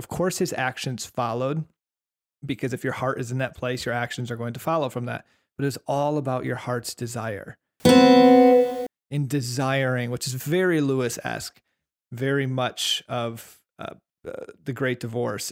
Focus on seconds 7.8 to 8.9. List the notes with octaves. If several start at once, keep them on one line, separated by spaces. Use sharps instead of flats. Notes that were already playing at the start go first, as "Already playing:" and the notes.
B3 C4